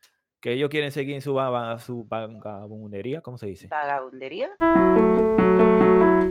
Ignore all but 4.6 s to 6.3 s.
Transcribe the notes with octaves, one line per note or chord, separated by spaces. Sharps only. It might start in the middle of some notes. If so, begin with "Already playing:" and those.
Already playing: E4
F#3
A3
A3
F#3
A3
F#3
E4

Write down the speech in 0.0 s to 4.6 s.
Que ellos quieren seguir en su, su vagabundería, ¿cómo se dice? Vagabundería.